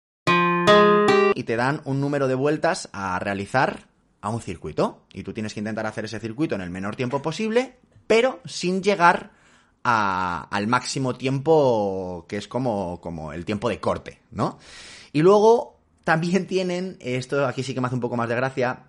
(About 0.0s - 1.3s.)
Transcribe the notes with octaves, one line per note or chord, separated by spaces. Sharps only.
F3
G#3
G4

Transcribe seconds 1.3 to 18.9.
y te dan un número de vueltas a realizar a un circuito. Y tú tienes que intentar hacer ese circuito en el menor tiempo posible, pero sin llegar a, al máximo tiempo que es como, como el tiempo de corte, ¿no? Y luego también tienen, esto aquí sí que me hace un poco más de gracia,